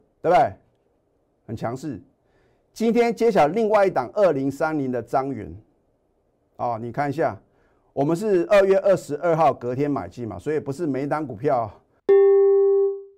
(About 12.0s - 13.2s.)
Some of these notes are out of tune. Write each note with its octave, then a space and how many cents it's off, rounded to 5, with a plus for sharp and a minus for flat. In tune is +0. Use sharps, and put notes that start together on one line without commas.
G4 +15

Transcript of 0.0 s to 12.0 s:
对不对？很强势。今天揭晓另外一档二零三零的张元，啊，你看一下，我们是二月二十二号隔天买进嘛，所以不是每一档股票